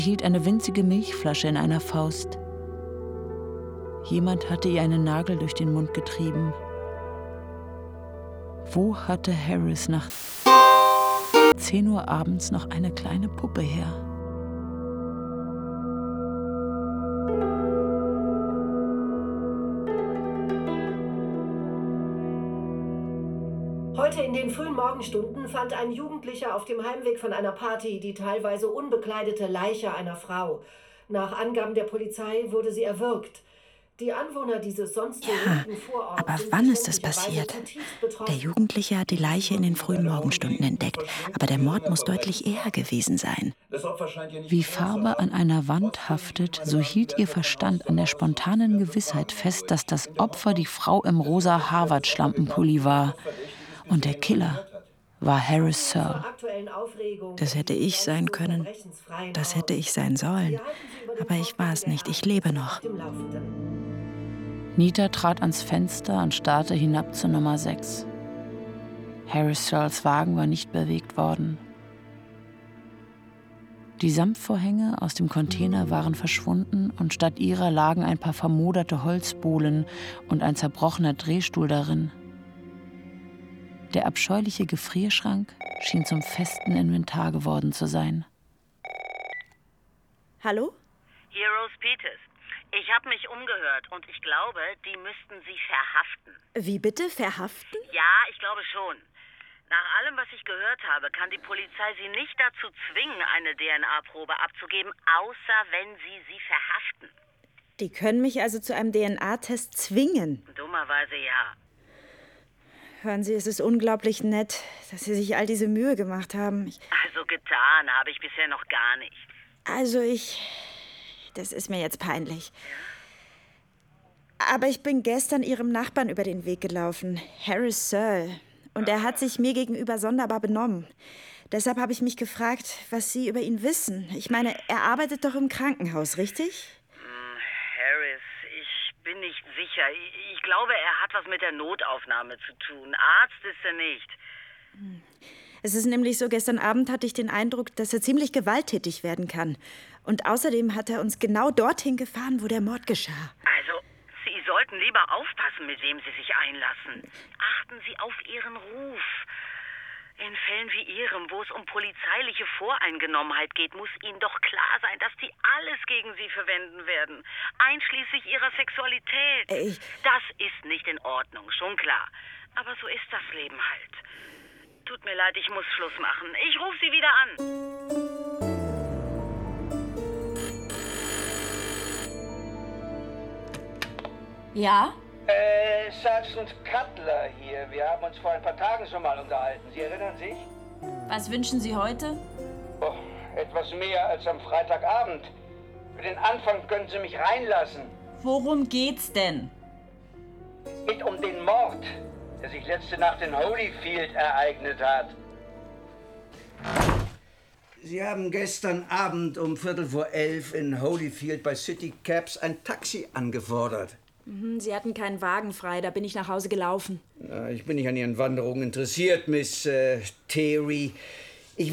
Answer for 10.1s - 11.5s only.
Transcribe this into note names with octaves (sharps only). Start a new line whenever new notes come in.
G4 C5 D#5
D#4 G4 A#4